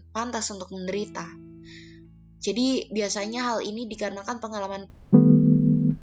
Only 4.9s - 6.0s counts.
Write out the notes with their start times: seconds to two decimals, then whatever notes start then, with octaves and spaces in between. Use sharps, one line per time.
5.13 D#3 G3 A3 B3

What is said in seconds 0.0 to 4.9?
pantas untuk menderita. Jadi biasanya hal ini dikarenakan pengalaman